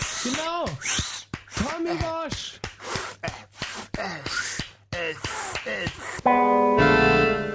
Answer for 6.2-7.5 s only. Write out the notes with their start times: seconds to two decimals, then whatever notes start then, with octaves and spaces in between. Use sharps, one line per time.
6.26 G3 G#3 B3 C5
6.77 A#1 D3 A3 F5